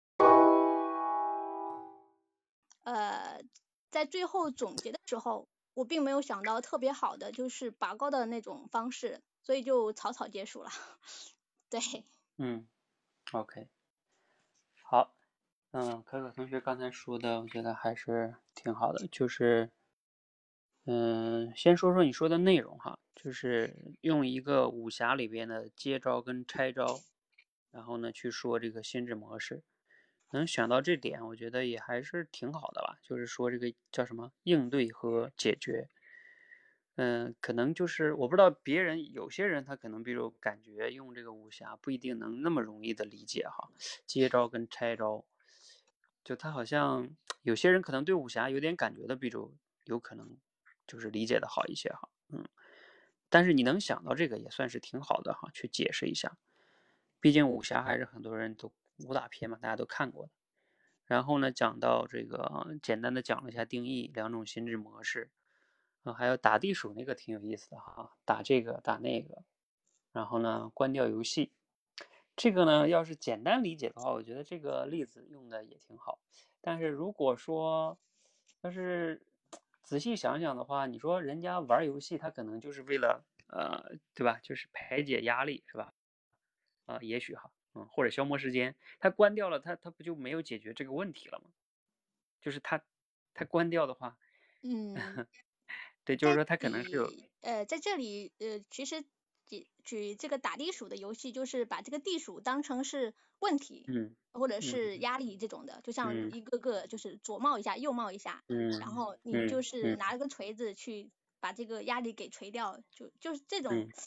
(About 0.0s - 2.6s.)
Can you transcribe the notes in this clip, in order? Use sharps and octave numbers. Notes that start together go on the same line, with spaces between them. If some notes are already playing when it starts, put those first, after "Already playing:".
E4 G4 B4 D#5 G#5 C#6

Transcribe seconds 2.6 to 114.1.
呃在最后总结的时候。我并没有想到特别好的，就是拔高的那种方式，所以就草草结束了。对，嗯，OK，好，嗯，可可同学刚才说的，我觉得还是挺好的，就是，嗯，先说说你说的内容哈，就是用一个武侠里边的接招跟拆招，然后呢去说这个心智模式。能想到这点，我觉得也还是挺好的吧。就是说这个叫什么应对和解决，嗯，可能就是我不知道别人有些人他可能比如感觉用这个武侠不一定能那么容易的理解哈，接招跟拆招，就他好像有些人可能对武侠有点感觉的，比如有可能就是理解的好一些哈，嗯，但是你能想到这个也算是挺好的哈，去解释一下，毕竟武侠还是很多人都。武打片嘛，大家都看过的。然后呢，讲到这个，简单的讲了一下定义，两种心智模式啊，还有打地鼠那个挺有意思的哈，打这个打那个。然后呢，关掉游戏，这个呢，要是简单理解的话，我觉得这个例子用的也挺好。但是如果说要是仔细想想的话，你说人家玩游戏，他可能就是为了呃，对吧？就是排解压力，是吧？啊，也许哈。嗯，或者消磨时间，它关掉了，它它不就没有解决这个问题了吗？就是它它关掉的话，嗯，对，就是说它可能是有呃，在这里呃，其实举举这个打地鼠的游戏，就是把这个地鼠当成是问题，嗯，或者是压力这种的，就像一个个就是左冒一下，右冒一下，嗯，然后你就是拿了个锤子去把这个压力给锤掉，就就是这种